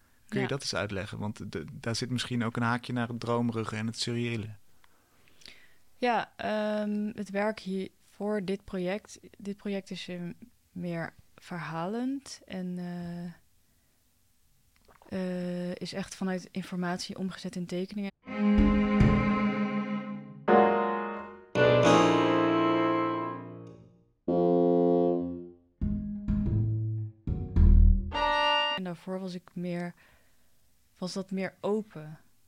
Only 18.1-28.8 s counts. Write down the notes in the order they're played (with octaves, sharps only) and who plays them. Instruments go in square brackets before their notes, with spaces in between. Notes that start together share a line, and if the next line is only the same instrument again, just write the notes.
[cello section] G#3 C4
[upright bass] D4
D3
[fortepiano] F#3 G#3 A#3 D4 F4 F#4
[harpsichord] B1 [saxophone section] G#2 D4
[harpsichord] A#1 C#4 D#4 [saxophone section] F2 C4 E4
[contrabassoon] F2
[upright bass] G#3
G#3
A2
F#2
D#1
[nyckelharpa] D4 A#5